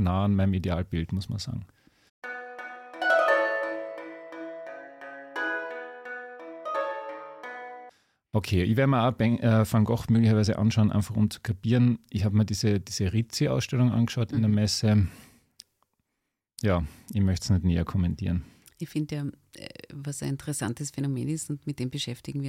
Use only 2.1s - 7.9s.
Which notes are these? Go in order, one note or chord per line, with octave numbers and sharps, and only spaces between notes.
B3
B3
E3
F#5
E5
D#5
E3 A4 C#5
E3
E3
E3
C#3
C#3
E3 G#4 B4
B3
B3
E3
D#5
D#3 A4 C#5
D#3
B3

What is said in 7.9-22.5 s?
Okay, ich werde mir auch äh, Van Gogh möglicherweise anschauen, einfach um zu kapieren. Ich habe mir diese, diese Rizzi-Ausstellung angeschaut mhm. in der mhm. Messe. Ja, ich möchte es nicht näher kommentieren. Ich finde ja, äh, was ein interessantes Phänomen ist, und mit dem beschäftigen wir